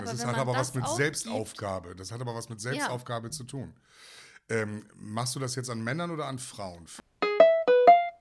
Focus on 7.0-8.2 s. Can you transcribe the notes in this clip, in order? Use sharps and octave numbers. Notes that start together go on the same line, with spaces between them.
G#4
E5
B4
F5